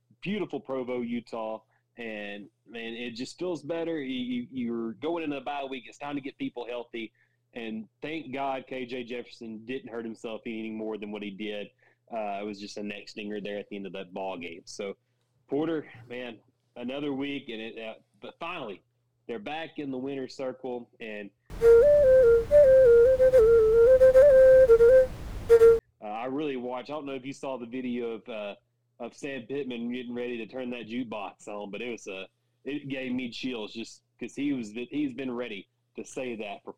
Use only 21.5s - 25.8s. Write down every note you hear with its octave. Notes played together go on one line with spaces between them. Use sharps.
A#4
D5
C5
A#4
D5
C5
A#4
C5
C5
C5
A4
A#4
A4
A#4
C5
C5
C5
D5
C5
A#4
A#4
C5
A#4
A#4